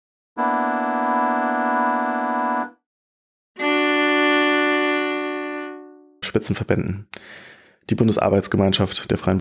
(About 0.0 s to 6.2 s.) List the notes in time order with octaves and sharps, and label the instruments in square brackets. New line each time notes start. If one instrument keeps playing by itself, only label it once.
[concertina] A#3 B3 D4 E4
[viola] D4 F#4